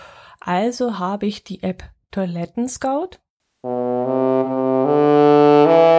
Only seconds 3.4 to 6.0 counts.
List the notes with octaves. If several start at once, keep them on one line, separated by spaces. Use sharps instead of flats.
B2
C3
C3
D3
E3